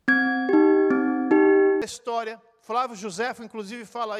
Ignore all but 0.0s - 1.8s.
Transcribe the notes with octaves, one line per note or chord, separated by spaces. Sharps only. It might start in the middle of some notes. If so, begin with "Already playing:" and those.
C4 G#6
D#4 G4
C4
D#4 G4